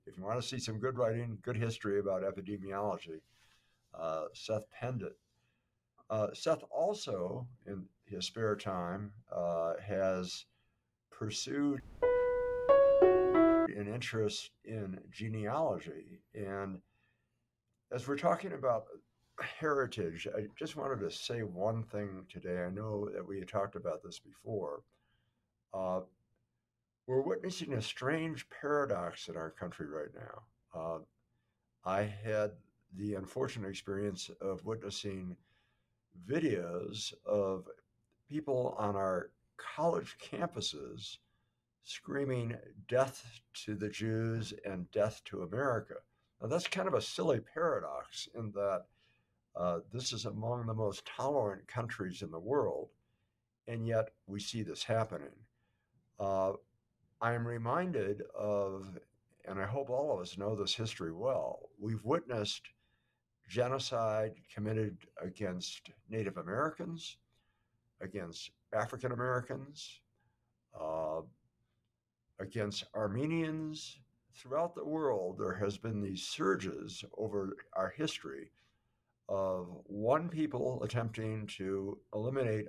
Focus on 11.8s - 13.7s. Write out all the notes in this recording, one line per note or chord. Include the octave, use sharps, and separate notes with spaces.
B4
C#5
F#4
E4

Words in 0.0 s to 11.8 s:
if you want to see some good writing, good history about epidemiology, uh, Seth penned it. Uh, Seth also, in his spare time, uh, has pursued